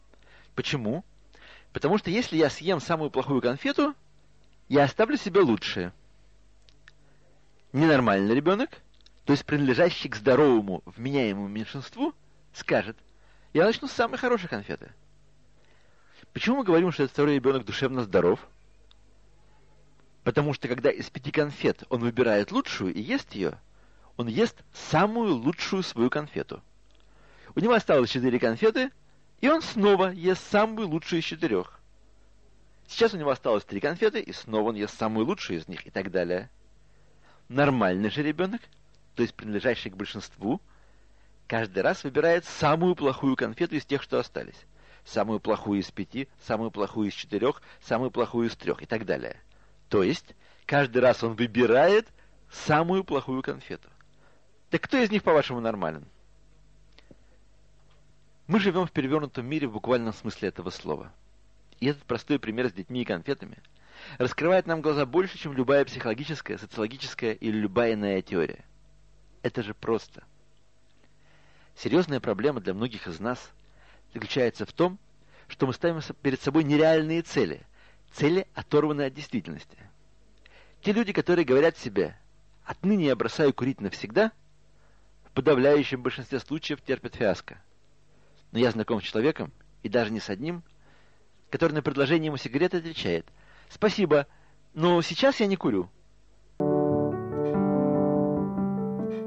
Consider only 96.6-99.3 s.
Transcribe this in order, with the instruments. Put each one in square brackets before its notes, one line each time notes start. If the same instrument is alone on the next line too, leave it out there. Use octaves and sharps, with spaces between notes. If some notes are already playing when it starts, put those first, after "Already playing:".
Already playing: [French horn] D3 [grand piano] F#3 F#4
[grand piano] F#4
A2
F#4
[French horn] D3 [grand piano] A4
[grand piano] G3
C4
G3
G3
G3
G3
A4
A3